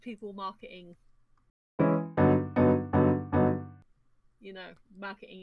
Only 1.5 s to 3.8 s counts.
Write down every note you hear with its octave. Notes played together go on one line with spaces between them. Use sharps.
E3 G#3 C#4 E4
G2 D3 F#3 B3 D#4
G2 D3 F#3 B3 D#4
G2 D3 F#3 B3 D#4
G2 D3 F#3 B3 D#4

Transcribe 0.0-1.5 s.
people marketing